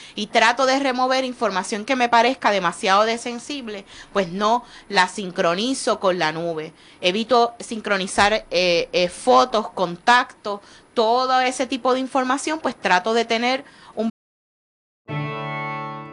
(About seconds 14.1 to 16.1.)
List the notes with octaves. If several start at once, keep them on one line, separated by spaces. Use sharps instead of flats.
A2 D3 A3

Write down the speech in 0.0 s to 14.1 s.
y trato de remover información que me parezca demasiado desensible, pues no la sincronizo con la nube. Evito sincronizar eh, eh, fotos, contactos, todo ese tipo de información, pues trato de tener un